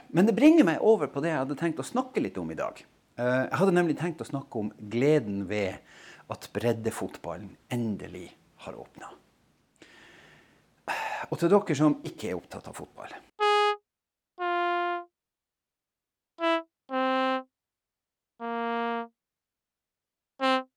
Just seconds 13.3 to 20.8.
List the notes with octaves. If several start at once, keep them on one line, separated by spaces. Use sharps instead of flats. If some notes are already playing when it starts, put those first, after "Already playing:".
G#4
F4
E4
C4
A#3
C4